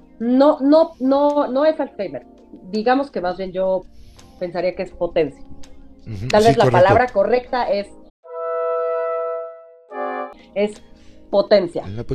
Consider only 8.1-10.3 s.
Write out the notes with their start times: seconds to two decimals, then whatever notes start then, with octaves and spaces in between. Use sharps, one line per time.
8.26 B4 E5
9.92 C4 F#4 G#4 D5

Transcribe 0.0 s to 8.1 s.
No, no, no, no es Alzheimer. Digamos que más bien yo pensaría que es potencia. Tal vez la palabra correcta es,